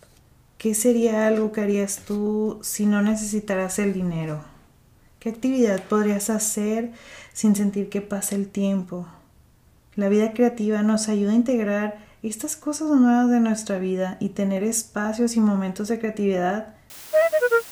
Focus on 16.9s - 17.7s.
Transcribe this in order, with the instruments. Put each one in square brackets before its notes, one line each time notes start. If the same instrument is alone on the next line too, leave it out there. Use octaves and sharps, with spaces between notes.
[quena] D#5
E5
D#5
B4
A#4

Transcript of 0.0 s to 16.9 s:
qué sería algo que harías tú si no necesitaras el dinero? ¿Qué actividad podrías hacer sin sentir que pasa el tiempo? La vida creativa nos ayuda a integrar estas cosas nuevas de nuestra vida y tener espacios y momentos de creatividad